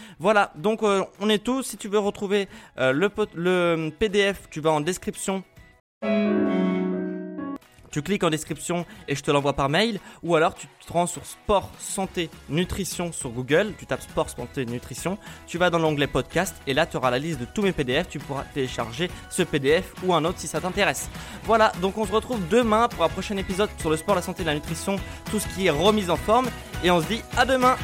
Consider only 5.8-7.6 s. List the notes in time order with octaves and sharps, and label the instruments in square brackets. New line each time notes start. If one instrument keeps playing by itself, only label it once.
[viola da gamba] G#3 [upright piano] C#5 E5
[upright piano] D#4 F#4
C#4 E4
[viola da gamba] F#3
[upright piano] D#4
C#4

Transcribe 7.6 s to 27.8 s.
tu cliques en description et je te l'envoie par mail. Ou alors tu te rends sur sport, santé, nutrition sur Google. Tu tapes sport, santé, nutrition. Tu vas dans l'onglet podcast et là tu auras la liste de tous mes PDF. Tu pourras télécharger ce PDF ou un autre si ça t'intéresse. Voilà, donc on se retrouve demain pour un prochain épisode sur le sport, la santé la nutrition. Tout ce qui est remise en forme. Et on se dit à demain.